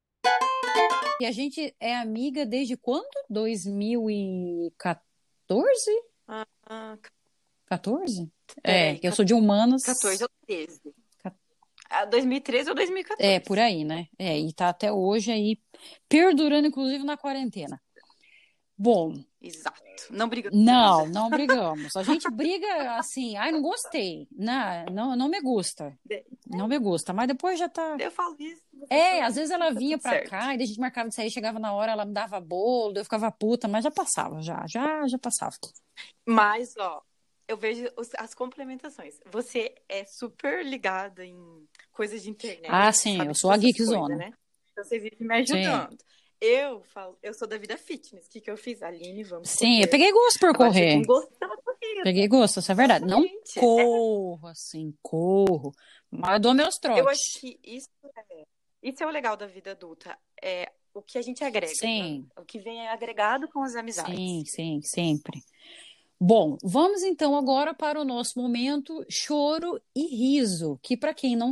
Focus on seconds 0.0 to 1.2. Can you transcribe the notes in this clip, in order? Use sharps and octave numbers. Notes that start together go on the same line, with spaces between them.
B4 F#5 G#5 A5
C5
B4 A5
F4 F#4 A4 C6
C5 F5 G#5
D5 C#6